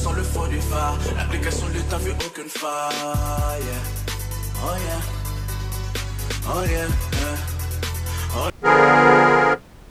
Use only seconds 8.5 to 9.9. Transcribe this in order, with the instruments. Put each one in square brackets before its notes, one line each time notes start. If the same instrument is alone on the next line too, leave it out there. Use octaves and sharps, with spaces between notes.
[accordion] D3 F3 B3 G#4 A#4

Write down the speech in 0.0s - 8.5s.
sans le faux du phare L'application lui t'as vu aucune faille yeah. Oh yeah Oh yeah, yeah. Oh